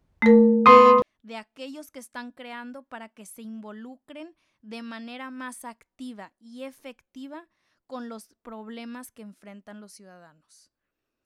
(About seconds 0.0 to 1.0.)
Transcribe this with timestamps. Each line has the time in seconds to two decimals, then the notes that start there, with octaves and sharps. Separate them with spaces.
0.22 A3 A#4
0.66 B3 C6 D#6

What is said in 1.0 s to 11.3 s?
de aquellos que están creando para que se involucren de manera más activa y efectiva con los problemas que enfrentan los ciudadanos.